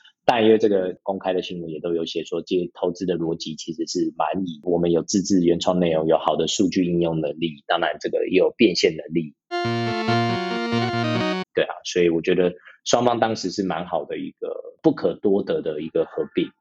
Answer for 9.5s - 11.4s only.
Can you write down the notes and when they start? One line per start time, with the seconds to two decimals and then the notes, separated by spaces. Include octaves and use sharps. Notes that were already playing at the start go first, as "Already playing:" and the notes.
Already playing: F4
9.65 A#2
9.87 A3
10.08 A#2 F4
10.29 F#3
10.51 A#3
10.72 A#2 F4
10.82 F#4
10.88 A#2 F4
11.04 D#4
11.15 F#3
11.20 D#4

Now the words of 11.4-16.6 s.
对啊，所以我觉得双方当时是蛮好的一个不可多得的一个合并。